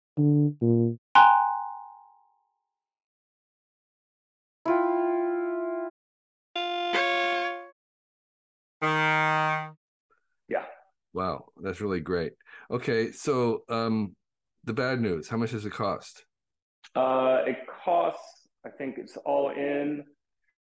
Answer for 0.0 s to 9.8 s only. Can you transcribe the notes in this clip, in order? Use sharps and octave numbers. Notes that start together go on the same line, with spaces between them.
D3
A#2
G5 G#5 A#5 C6 F#6
E4 F4 G5
F4
C#5
D#3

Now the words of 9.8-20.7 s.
Yeah. Wow, that's really great. Okay, so um, the bad news. How much does it cost? Uh, it costs. I think it's all in